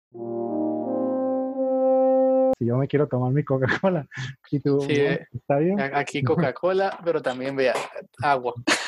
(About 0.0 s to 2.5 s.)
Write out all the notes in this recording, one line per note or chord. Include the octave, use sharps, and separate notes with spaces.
A#2 G3 F4
D#4
C4
C4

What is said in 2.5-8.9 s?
Si yo me quiero tomar mi Coca-Cola. sí, ¿está bien? Aquí Coca-Cola, pero también vea agua.